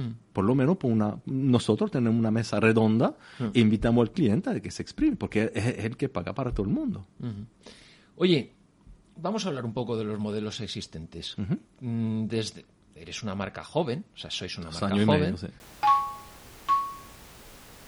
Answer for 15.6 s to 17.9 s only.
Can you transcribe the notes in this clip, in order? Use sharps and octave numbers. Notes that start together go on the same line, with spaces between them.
G#5 C#6
C#6